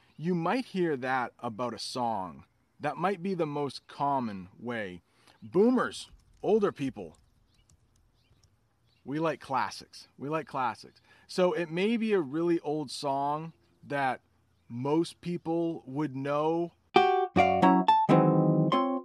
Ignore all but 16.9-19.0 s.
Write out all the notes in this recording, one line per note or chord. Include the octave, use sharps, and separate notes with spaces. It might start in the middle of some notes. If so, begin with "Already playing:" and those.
F#4 G4
F#2 F#4 D5 F5
F#3 C#4 E4 A#5
A5
D#3 E3 F#3 G#3 C4 D#4
C4 F4 C#5 C6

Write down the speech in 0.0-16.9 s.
you might hear that about a song. That might be the most common way. Boomers, older people, we like classics. We like classics. So it may be a really old song that most people would know,